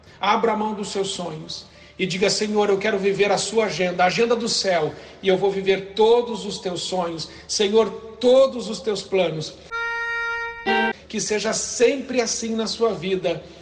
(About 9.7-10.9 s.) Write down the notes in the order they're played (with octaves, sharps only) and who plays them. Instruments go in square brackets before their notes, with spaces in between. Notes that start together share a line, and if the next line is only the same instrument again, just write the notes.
[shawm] A#4
[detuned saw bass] A3 [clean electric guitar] G4 A#4 [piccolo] G5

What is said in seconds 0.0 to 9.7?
abra a mão dos seus sonhos e diga: Senhor, eu quero viver a sua agenda, a agenda do céu, e eu vou viver todos os teus sonhos, Senhor, todos os teus planos.